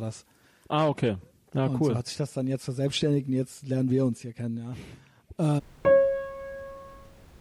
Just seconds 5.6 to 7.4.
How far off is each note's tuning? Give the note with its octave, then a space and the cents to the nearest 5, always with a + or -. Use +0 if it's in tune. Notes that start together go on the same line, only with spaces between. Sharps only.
C#5 -25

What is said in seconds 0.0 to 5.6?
das. Ah, okay. Ja, Und cool. so hat sich das dann jetzt verselbstständigt und jetzt lernen wir uns hier kennen, ja.